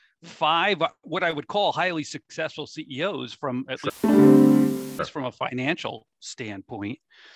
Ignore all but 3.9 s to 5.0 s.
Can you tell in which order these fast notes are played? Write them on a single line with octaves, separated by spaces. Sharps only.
A3 D4 G3 D3 C4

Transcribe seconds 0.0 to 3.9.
five what I would call highly successful CEOs from at sure.